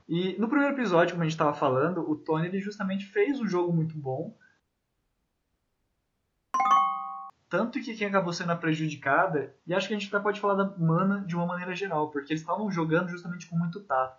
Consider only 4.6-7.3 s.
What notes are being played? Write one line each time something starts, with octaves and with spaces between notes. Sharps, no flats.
C6
G5
D#6
C#6
G5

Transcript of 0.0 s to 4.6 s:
E no primeiro episódio, como a gente tava falando, o Tony ele justamente fez um jogo muito bom